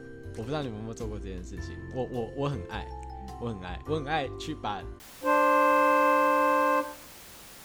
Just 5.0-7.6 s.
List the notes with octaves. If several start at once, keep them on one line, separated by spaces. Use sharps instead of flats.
D4 C5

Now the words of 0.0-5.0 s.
我不知道你们有没有做过这件事情。我我我很爱，我很爱，我很爱去把，